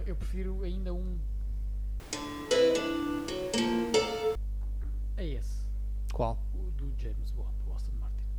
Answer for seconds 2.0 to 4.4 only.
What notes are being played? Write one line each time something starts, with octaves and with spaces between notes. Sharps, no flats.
D3
C4 E4 B4 D#5
D4
F#3
F3 A#3
A4 D5 F5 A#5